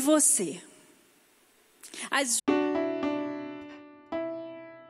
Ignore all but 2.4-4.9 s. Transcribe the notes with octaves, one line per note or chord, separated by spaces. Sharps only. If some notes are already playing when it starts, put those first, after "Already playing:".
D4 F#4
E4
D4
E4